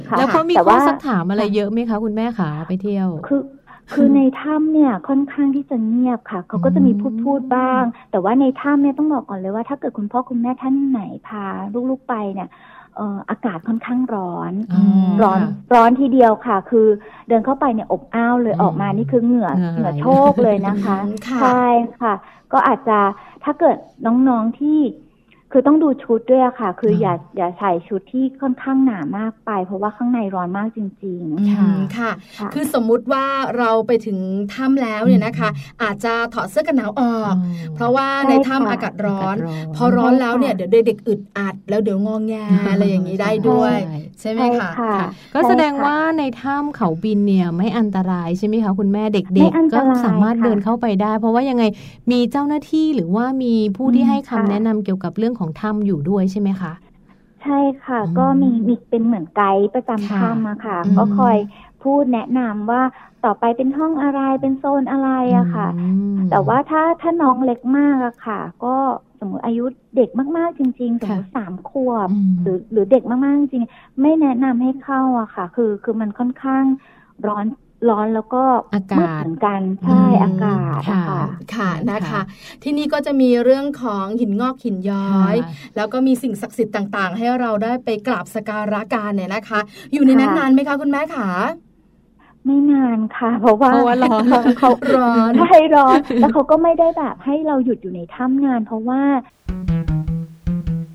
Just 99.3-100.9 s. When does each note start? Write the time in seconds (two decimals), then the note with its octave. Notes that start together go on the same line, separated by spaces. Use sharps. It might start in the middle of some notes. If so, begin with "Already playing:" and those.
99.49 F#3
99.68 E3
99.88 D#3
100.08 E3
100.47 F3
100.67 E3